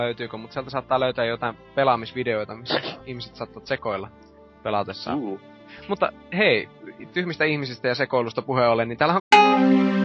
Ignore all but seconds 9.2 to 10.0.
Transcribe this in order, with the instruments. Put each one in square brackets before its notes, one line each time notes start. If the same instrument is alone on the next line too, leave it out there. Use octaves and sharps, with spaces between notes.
[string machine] G3 C4 [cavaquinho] G#4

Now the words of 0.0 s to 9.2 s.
löytyykö, mutta sieltä saattaa löytää jotain pelaamisvideoita, missä ihmiset saattavat sekoilla pelatessaan. Uh. Mutta hei, tyhmistä ihmisistä ja sekoilusta puheen ollen, niin täällähän